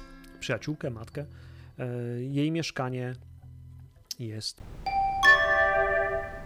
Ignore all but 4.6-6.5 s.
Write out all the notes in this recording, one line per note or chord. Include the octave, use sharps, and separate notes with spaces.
G5
G4 D5 E5 C#6 A6